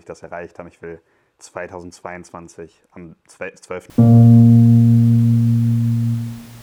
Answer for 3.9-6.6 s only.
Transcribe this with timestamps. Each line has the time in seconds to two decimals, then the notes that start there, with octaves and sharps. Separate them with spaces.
3.98 A#2 A#3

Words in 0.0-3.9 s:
ich das erreicht haben. Ich will 2022 am 12.